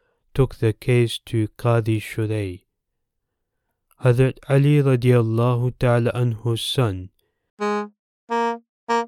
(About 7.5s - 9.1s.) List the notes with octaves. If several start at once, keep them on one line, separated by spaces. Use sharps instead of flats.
G#3
A#3
A#3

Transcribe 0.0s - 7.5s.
took the case to Qadi Shurey. Hadrat Ali radiallahu ta'ala anhu's son,